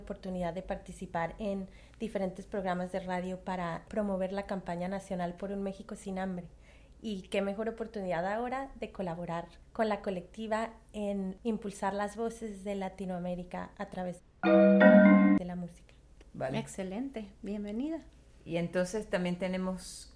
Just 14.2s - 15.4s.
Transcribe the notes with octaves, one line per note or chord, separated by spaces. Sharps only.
G3 E4 B4 D#5
G3 G#3 A#3 C#4 C5 D#5
D4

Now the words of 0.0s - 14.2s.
oportunidad de participar en diferentes programas de radio para promover la campaña nacional por un México sin hambre. Y qué mejor oportunidad ahora de colaborar con la colectiva en impulsar las voces de Latinoamérica a través